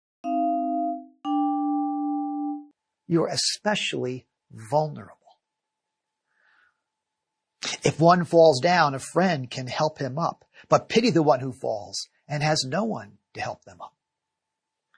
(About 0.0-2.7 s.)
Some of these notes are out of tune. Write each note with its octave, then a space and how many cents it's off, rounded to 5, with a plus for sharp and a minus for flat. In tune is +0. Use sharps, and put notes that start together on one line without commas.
C4 +0 D#4 +0 F5 -20
D4 +0 G5 +15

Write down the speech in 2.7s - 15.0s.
you're especially vulnerable. If one falls down, a friend can help him up, but pity the one who falls and has no one to help them up.